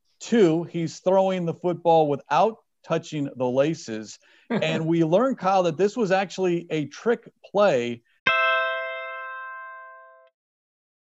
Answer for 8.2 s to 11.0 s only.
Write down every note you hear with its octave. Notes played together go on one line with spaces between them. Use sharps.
C5 E5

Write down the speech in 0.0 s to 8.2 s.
Two, he's throwing the football without touching the laces. and we learned, Kyle, that this was actually a trick play